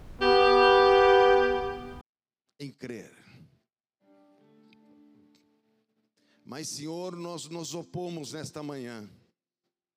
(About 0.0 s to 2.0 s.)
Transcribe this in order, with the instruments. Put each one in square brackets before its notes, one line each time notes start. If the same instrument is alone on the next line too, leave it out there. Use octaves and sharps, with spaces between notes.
[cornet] B3 [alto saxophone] G4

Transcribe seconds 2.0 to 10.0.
em crer. Mas, Senhor, nós nos opomos nesta manhã